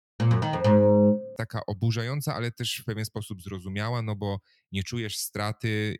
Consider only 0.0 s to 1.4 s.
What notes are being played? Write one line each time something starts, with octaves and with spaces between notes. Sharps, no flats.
A#2
F#2
D#3
F2
G#2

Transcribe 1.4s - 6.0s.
taka oburzająca, ale też w pewien sposób zrozumiała, no bo nie czujesz straty,